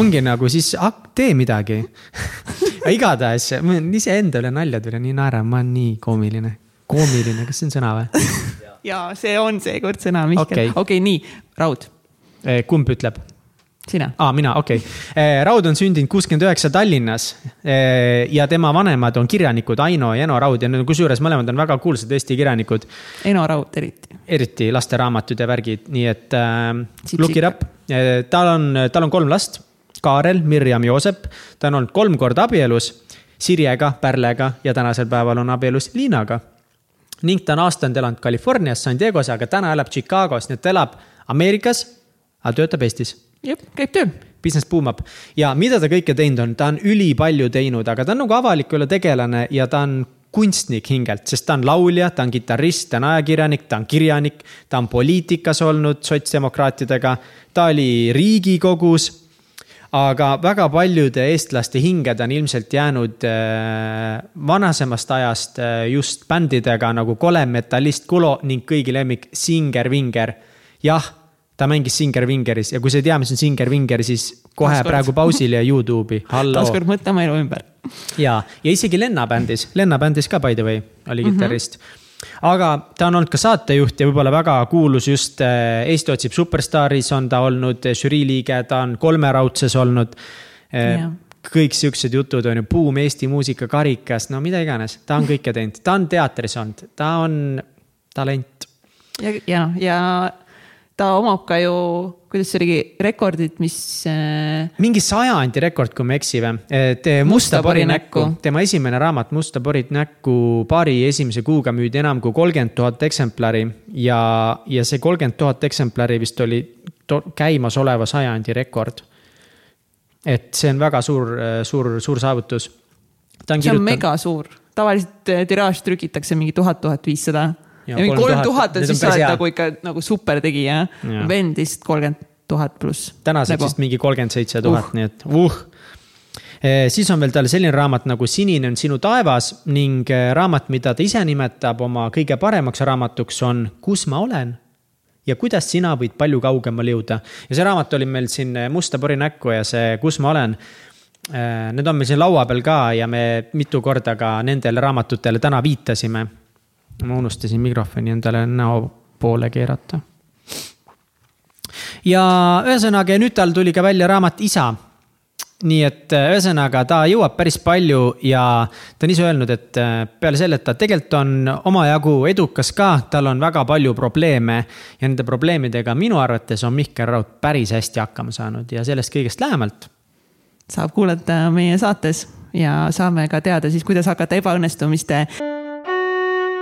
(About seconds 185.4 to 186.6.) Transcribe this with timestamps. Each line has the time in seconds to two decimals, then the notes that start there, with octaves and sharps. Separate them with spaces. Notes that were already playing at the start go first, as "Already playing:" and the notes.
Already playing: D4
185.85 F#4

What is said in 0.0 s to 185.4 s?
ongi nagu siis, tee midagi igatahes, iseenda üle nalja tuli, nii naeran, ma olen nii koomiline. koomiline, kas see on sõna või? ja see on seekord sõna, Mihkel. okei okay. okay,, nii, Raud kumb ütleb? sina. aa, mina, okei okay.. Eh, Raud on sündinud kuuskümmend üheksa Tallinnas. Eh, ja tema vanemad on kirjanikud Aino ja Eno Raud ja kusjuures mõlemad on väga kuulsad Eesti kirjanikud. Eno Raud eriti. eriti lasteraamatud ja värgid, nii et äh, look it up. tal on, tal on kolm last. Kaarel, Mirjam, Joosep. ta on olnud kolm korda abielus. Sirjega, Pärlega ja tänasel päeval on abielus Liinaga ning ta on aastaid elanud Californias, San Diego's, aga täna elab Chicagos, nii et ta elab Ameerikas aga töötab Eestis. jep, käib tööl. Business boomab ja mida ta kõike teinud on, ta on ülipalju teinud, aga ta on nagu avaliku elu tegelane ja ta on kunstnik hingelt, sest ta on laulja, ta on kitarrist, ta on ajakirjanik, ta on kirjanik, ta on poliitikas olnud sotsdemokraatidega, ta oli riigikogus aga väga paljude eestlaste hinged on ilmselt jäänud äh, vanasemast ajast äh, just bändidega nagu Kole, Metallist, Kulo ning kõigi lemmik Singer Vinger. jah, ta mängis Singer Vingeris ja kui sa ei tea, mis on Singer Vinger, siis kohe Taaskord. praegu pausile Youtube'i. taaskord mõtlema elu ümber. ja, ja isegi Lenna bändis, Lenna bändis ka by the way oli mhm. kitarrist mm. -hmm aga ta on olnud ka saatejuht ja võib-olla väga kuulus just äh, Eesti otsib superstaaris on ta olnud äh, žürii liige, ta on kolmeraudses olnud yeah kõik siuksed jutud on ju, buum Eesti muusika karikas, no mida iganes, ta on kõike teinud, ta on teatris olnud, ta on talent. ja, ja, ja ta omab ka ju, kuidas see oligi, rekordit, mis äh.... mingi sajandi rekord, kui ma ei eksi või? et Musta pori näkku, tema esimene raamat Musta pori näkku paari esimese kuuga müüdi enam kui kolmkümmend tuhat eksemplari ja, ja see kolmkümmend tuhat eksemplari vist oli käimasoleva sajandi rekord. et see on väga suur, suur, suur saavutus. see on kirjutan... mega suur, tavaliselt tiraaž trükitakse mingi tuhat, tuhat viissada ja mingi kolm tuhat on siis sa oled nagu ikka nagu supertegija, vend vist kolmkümmend tuhat pluss. tänaseks nagu. vist mingi kolmkümmend seitse tuhat, nii et uh e,. siis on veel tal selline raamat nagu Sinine on sinu taevas ning e, raamat, mida ta ise nimetab oma kõige paremaks raamatuks, on Kus ma olen ja kuidas sina võid palju kaugemale jõuda. ja see raamat oli meil siin e, Musta pori näkku ja see Kus ma olen. Need on meil siin laua peal ka ja me mitu korda ka nendele raamatutele täna viitasime ma unustasin mikrofoni endale näo poole keerata. ja ühesõnaga, nüüd tal tuli ka välja raamat Isa. nii et äh, ühesõnaga, ta jõuab päris palju ja ta on ise öelnud, et äh, peale selle, et ta tegelikult on omajagu edukas ka, tal on väga palju probleeme. ja nende probleemidega minu arvates on Mihkel Raud päris hästi hakkama saanud ja sellest kõigest lähemalt. saab kuulata meie saates ja saame ka teada siis, kuidas hakata ebaõnnestumiste